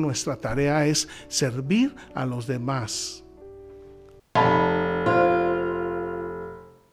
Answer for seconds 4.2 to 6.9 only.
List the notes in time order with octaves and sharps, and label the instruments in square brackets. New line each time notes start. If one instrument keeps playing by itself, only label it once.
[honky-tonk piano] F1 [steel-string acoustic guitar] D#4 [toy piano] F5 A5 B5
[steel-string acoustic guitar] F4 [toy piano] C5 D5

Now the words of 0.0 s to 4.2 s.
nuestra tarea es servir a los demás